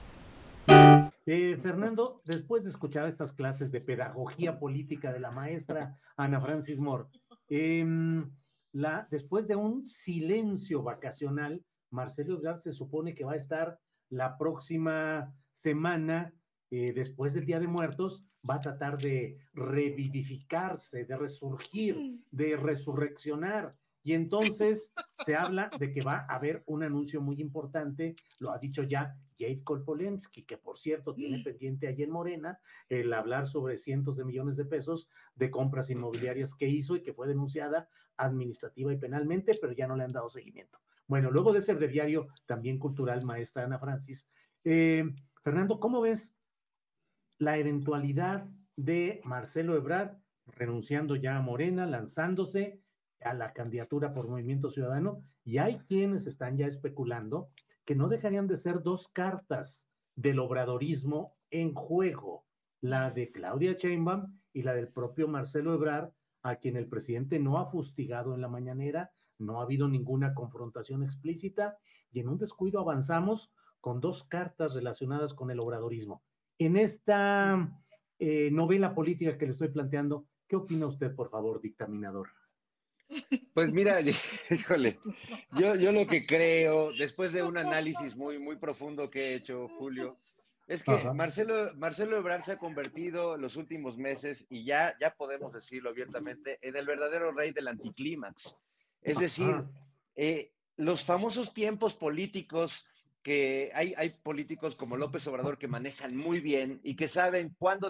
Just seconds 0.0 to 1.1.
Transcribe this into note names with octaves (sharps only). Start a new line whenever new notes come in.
D3 F#4 G4 D#5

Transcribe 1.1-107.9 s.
Eh, Fernando, después de escuchar estas clases de pedagogía política de la maestra Ana Francis Moore, em, la, después de un silencio vacacional, Marcelo Ebrard se supone que va a estar la próxima semana, eh, después del Día de Muertos, va a tratar de revivificarse, de resurgir, de resurreccionar y entonces se habla de que va a haber un anuncio muy importante, lo ha dicho ya Jade Kolpolensky, que por cierto tiene pendiente ahí en Morena el hablar sobre cientos de millones de pesos de compras inmobiliarias que hizo y que fue denunciada administrativa y penalmente, pero ya no le han dado seguimiento. Bueno, luego de ese breviario también cultural, maestra Ana Francis. Eh, Fernando, ¿cómo ves la eventualidad de Marcelo Ebrard renunciando ya a Morena, lanzándose? A la candidatura por Movimiento Ciudadano y hay quienes están ya especulando que no dejarían de ser dos cartas del obradorismo en juego, la de Claudia Sheinbaum y la del propio Marcelo Ebrard, a quien el presidente no ha fustigado en la mañanera, no ha habido ninguna confrontación explícita y en un descuido avanzamos con dos cartas relacionadas con el obradorismo. En esta eh, novela política que le estoy planteando, ¿qué opina usted, por favor, dictaminador? Pues mira, híjole, yo, yo lo que creo, después de un análisis muy, muy profundo que he hecho, Julio, es que Marcelo, Marcelo Ebrard se ha convertido en los últimos meses, y ya, ya podemos decirlo abiertamente, en el verdadero rey del anticlímax. Es decir, eh, los famosos tiempos políticos que hay, hay políticos como López Obrador que manejan muy bien y que saben cuándo